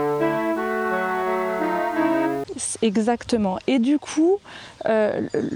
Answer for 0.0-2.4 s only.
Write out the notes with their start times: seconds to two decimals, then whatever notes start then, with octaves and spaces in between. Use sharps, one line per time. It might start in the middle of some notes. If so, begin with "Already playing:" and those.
Already playing: D3
0.19 A3 E4
0.55 A3 F#4
0.90 F#3
1.26 A3
1.60 D#4 F4
1.95 C#3 E4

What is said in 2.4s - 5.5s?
Exactement. Et du coup, euh,